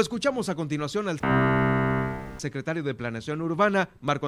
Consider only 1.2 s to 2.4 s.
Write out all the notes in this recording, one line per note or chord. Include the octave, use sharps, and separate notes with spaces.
C2